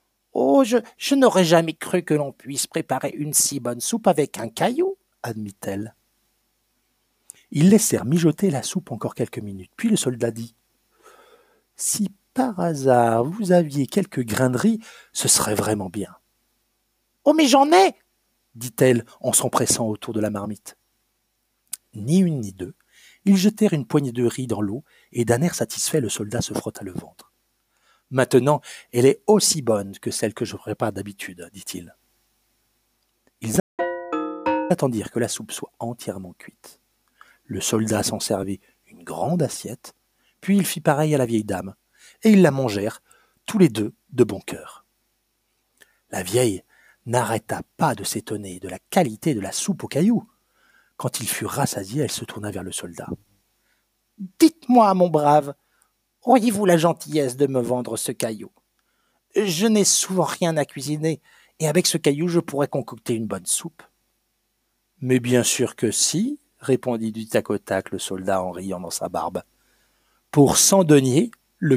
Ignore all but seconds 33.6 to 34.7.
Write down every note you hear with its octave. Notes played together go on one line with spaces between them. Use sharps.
F4 C5 F5
D#4 A#4 D#6
D#4 C5 A#5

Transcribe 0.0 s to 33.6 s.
Oh, je, je n'aurais jamais cru que l'on puisse préparer une si bonne soupe avec un caillou, admit-elle. Ils laissèrent mijoter la soupe encore quelques minutes, puis le soldat dit Si par hasard vous aviez quelques grains de riz, ce serait vraiment bien. Oh, mais j'en ai dit-elle en s'empressant autour de la marmite. Ni une ni deux, ils jetèrent une poignée de riz dans l'eau, et d'un air satisfait le soldat se frotta le ventre. Maintenant, elle est aussi bonne que celle que je prépare d'habitude, dit-il. Ils